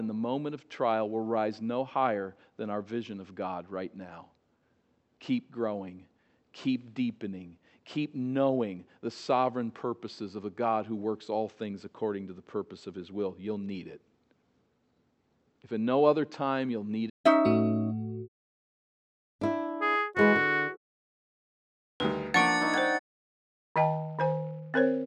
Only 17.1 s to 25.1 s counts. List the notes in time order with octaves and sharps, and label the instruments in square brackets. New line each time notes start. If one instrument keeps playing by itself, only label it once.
[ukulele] C#4 D#4 E5
[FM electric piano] A2 A3 F#4
[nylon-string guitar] D4 E4
[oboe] G#4
[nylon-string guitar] E3 G#3 B4 [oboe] F#4
[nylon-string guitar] D3
[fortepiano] D2 D#3 G3 [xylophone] B4
[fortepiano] F3 A#3 [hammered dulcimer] D4 [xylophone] F#5 C#6 D7 [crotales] A6 C#7
[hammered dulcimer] D#4 C#5 E5
[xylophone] C5 G#6 [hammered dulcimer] F#5 G5
[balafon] D#3 D#5 G5 A5
D#3 C5 G#5
C4 A#4 C5 C#5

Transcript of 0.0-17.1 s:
in the moment of trial will rise no higher than our vision of God right now keep growing, keep deepening, keep knowing the sovereign purposes of a God who works all things according to the purpose of his will. You'll need it. If in no other time, you'll need